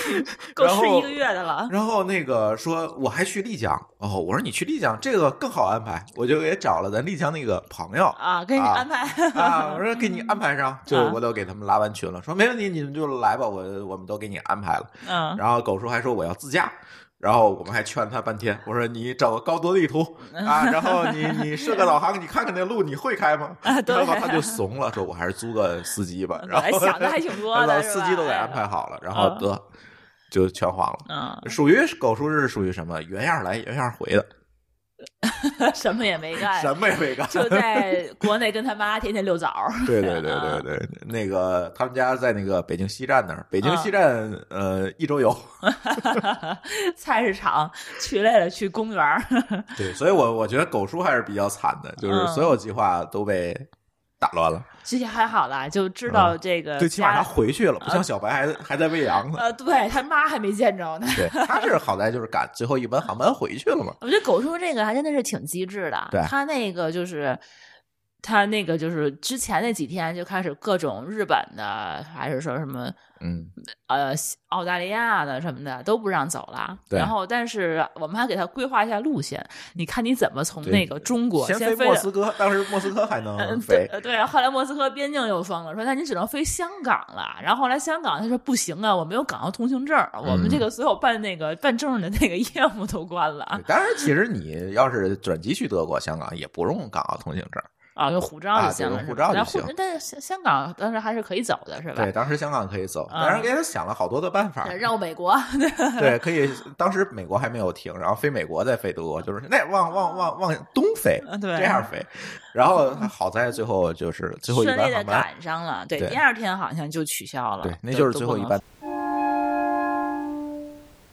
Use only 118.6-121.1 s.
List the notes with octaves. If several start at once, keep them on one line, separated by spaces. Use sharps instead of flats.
D4 F4 G#5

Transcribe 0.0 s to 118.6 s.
够吃一个月的了。然后那个说我还去丽江哦，我说你去丽江这个更好安排，我就给找了咱丽江那个朋友啊，给你啊安排啊，我说给你安排上，就啊我都给他们拉完群了，说没问题，你们就来吧，我我们都给你安排了。嗯然后狗叔还说我要自驾，然后我们还劝他半天，我说你找个高德地图啊，然后你你设个导航，你看看那路你会开吗？啊对然后他就怂了，说我还是租个司机吧。然后想的还挺多的 司机都给安排好了，然后嗯得就全黄了。嗯，属于狗叔是属于什么原样来原样回的，什么也没干，什么也没干。就在国内跟他妈天天溜枣儿。对对对对对， 那个他们家在那个北京西站那儿，北京啊西站呃一周游。菜市场去累了去公园儿，对，所以我我觉得狗叔还是比较惨的，就是嗯所有计划都被打乱了。这些还好啦，就知道这个最起码他回去了，不像小白还还在喂羊呢。呃，对他妈还没见着呢。对， 他是好在就是赶最后一班航班回去了嘛。我觉得狗叔这个还真的是挺机智的。对他那个就是，他那个就是之前那几天就开始各种日本的，还是说什么嗯，呃澳大利亚的什么的都不让走了。对然后但是我们还给他规划一下路线，你看你怎么从那个中国先飞到莫斯科，当时莫斯科还能嗯，飞对，对，后来莫斯科边境又封了，说那你只能飞香港了。然后后来香港他说不行啊，我没有港澳通行证，我们这个所有办那个办证的那个业务都关了对当然，其实你要是转机去德国、香港，也不用港澳通行证。啊，用护照啊就行用护照就行护但是香香港当时还是可以走的，是吧？对，当时香港可以走，啊当时给他想了好多的办法。对绕美国，对，可以。当时美国还没有停，然后飞美国再飞德国，就是那往往往往东飞，这样飞。然后好在最后就是最后一顺利的班航班，赶上了。对，对第二天好像就取消了。对，那就是最后一班。